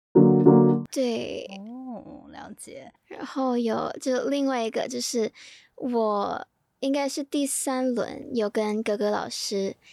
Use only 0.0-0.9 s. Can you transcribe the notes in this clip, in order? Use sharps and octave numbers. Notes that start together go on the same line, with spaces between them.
D3 F#3 A#3
D3 F#3 A#3